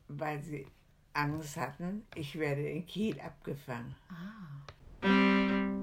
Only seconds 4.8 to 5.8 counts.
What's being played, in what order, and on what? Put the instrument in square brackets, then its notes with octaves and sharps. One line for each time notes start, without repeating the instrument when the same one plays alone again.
[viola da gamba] G3 C4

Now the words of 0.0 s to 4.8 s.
Weil sie Angst hatten, ich werde in Kiel abgefangen ah.